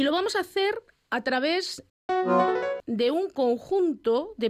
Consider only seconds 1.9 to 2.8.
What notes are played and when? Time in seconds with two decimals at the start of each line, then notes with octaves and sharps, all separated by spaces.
2.09 F#4 F#5
2.25 F#3 B3 F4
2.39 F#4 F#5
2.48 A4
2.55 B4
2.62 C#5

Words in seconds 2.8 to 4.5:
de un conjunto de